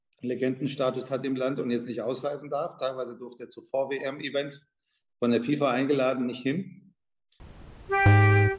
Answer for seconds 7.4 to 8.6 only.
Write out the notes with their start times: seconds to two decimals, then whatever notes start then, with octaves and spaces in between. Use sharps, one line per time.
7.89 G4
8.06 G#2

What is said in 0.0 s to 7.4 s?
Legendenstatus hat im Land und jetzt nicht ausreisen darf. Teilweise durfte er zu Vor-WM-Events von der FIFA eingeladen nicht hin.